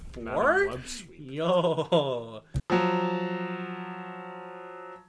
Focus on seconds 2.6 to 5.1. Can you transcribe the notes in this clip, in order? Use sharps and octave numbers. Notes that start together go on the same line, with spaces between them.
F3 F#3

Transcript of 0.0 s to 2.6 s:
Madam 2024? Yo,